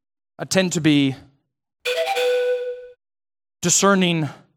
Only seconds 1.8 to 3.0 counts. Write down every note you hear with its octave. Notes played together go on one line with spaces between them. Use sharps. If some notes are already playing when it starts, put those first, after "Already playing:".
B4
E5
G5
B4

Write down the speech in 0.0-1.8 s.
uh, tend to be